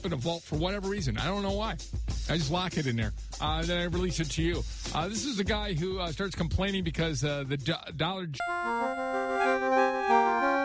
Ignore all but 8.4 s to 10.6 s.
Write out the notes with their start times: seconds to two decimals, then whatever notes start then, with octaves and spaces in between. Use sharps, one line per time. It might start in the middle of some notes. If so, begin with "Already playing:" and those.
Already playing: F5
8.48 F4
8.65 A#3
8.80 C4
8.96 C4
9.13 G4
9.29 G4
9.40 G#5
9.44 C4 G5
9.61 C4
9.71 G5
9.76 G4 G#5
9.93 G4
10.09 A#3 G5
10.25 F4
10.42 C#4